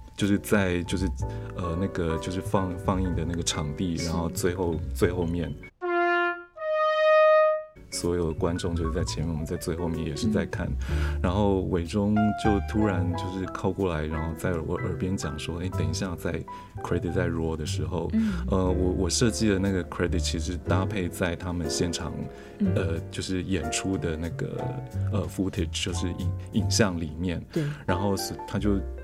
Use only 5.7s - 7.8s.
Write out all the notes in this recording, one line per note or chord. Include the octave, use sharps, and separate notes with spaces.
F4
D#5